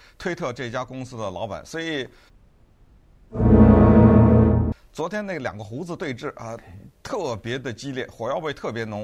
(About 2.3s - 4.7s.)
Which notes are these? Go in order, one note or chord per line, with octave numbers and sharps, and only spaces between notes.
A1 E2 A#2 D#3 G#3 A3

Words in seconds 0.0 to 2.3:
推特这家公司的老板，所以。